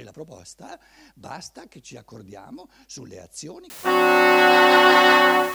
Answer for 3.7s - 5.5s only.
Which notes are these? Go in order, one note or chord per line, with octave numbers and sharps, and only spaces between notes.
F#3 C4 D4 F#4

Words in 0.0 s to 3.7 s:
la proposta, basta che ci accordiamo sulle azioni